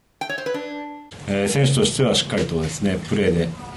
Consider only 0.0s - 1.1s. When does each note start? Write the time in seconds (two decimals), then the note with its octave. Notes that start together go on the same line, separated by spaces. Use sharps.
0.21 G5
0.29 C#5
0.38 C5
0.46 B4
0.54 D4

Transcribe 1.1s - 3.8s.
えー、選手としてはしっかりとですねプレーで、